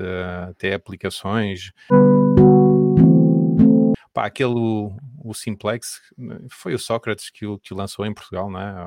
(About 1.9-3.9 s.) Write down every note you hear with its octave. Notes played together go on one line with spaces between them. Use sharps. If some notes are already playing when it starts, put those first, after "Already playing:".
Already playing: D3 G3 B3 B4
D3 G3 B3 F#4
E3 A3 C4
E3 A3 C4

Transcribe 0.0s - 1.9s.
uh, até aplicações.